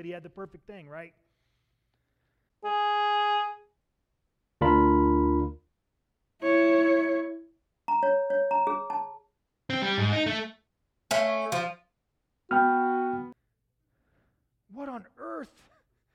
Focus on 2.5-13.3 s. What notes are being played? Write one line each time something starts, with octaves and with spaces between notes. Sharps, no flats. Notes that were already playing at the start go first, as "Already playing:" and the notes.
G#4
D2 D4 F4 A#4 B5
E4 C#5
A#5
C#5
C#5
A#5
G#4
A5
C4
G3
G#2
D#4
A3
A3 C#4
F3
B3 F#4 G5 F6